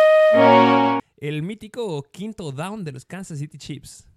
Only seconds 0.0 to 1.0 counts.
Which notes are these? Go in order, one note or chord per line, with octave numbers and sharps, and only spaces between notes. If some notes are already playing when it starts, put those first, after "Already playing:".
Already playing: D#5
A#2 A#3 C#4 F#4 A#4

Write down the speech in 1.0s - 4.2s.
El mítico quinto down de los Kansas City Chiefs.